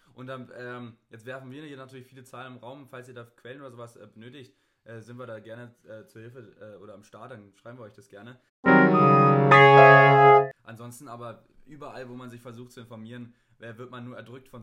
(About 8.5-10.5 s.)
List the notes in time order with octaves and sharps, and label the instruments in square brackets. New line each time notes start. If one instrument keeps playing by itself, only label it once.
[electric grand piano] D#3 F#3 G3 [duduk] C4 [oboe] A#4
[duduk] C#3 [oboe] D#6
[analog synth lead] G#4 [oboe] C#5 [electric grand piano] A6 B6
[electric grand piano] C5 E5 F5